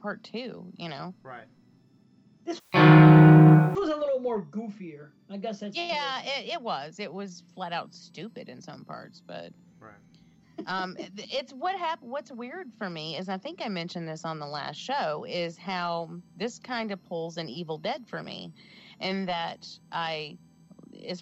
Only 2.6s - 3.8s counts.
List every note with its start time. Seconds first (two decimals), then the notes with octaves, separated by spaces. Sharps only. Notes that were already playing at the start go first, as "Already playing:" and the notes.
2.74 D3 D#3 F3 F#3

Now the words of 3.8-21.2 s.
was a little more goofier. I guess that's Yeah, it, it was. It was flat out stupid in some parts, but Right. um, it- it's what happened. What's weird for me is I think I mentioned this on the last show is how this kind of pulls an Evil Dead for me, in that I as